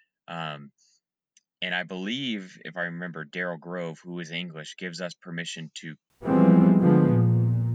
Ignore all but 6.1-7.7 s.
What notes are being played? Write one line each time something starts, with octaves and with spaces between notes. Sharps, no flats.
E3 F3 G3 G#3 B3 C4
D3 F3 G#3 B3
A#2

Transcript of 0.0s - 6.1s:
Um, and I believe, if I remember, Daryl Grove, who is English, gives us permission to